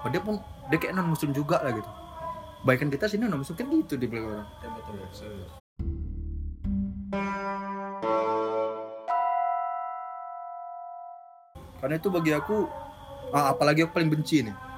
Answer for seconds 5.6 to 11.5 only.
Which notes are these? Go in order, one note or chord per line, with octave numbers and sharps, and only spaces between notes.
D1
G3
G3
A2
F5 F#5 B5 E6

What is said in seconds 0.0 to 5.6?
Dia pun dia kayak non Muslim juga lah gitu. Bahkan kita sini non Muslim kan gitu di belakang orang. Betul, betul, betul.